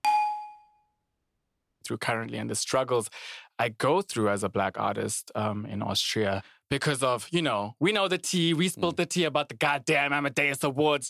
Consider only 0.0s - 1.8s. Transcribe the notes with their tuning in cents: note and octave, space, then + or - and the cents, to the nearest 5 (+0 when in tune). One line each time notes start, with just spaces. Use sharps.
G#5 +25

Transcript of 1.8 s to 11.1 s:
through currently and the struggles I go through as a black artist um, in Austria because of, you know, we know the tea. We spilled the tea about the goddamn Amadeus Awards.